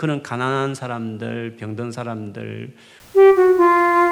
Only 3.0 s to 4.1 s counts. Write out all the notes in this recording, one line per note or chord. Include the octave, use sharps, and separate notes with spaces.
G4
F#4
F4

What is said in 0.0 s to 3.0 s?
그런 가난한 사람들, 병든 사람들,